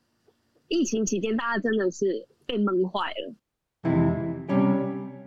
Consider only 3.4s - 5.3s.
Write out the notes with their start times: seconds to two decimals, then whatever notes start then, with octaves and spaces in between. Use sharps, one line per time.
3.84 F2 C3 E3 G#3 E4
4.49 C3 G3 C#4 G4